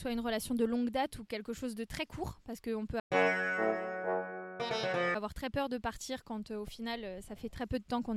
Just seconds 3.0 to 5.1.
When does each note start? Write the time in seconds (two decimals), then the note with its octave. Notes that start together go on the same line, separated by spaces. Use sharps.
3.12 F#2 F#3
3.57 A1 A2
4.03 F#2
4.60 A#3
4.71 A3
4.83 F#3
4.94 F3